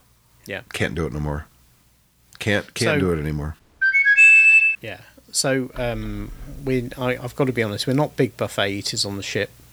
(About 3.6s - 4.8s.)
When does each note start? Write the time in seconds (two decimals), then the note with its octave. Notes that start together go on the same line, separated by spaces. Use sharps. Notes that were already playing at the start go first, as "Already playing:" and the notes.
3.82 G6
3.93 C#7
4.05 G#6
4.17 E7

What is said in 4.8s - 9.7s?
Yeah. So um, we, I, I've got to be honest. We're not big buffet eaters on the ship.